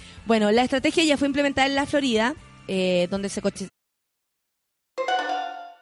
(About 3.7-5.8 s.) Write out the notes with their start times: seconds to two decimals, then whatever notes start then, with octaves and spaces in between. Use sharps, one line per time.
4.98 C5
5.08 F#5
5.19 D4
5.29 F5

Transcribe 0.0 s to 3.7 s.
Bueno, la estrategia ya fue implementada en la Florida, eh, donde se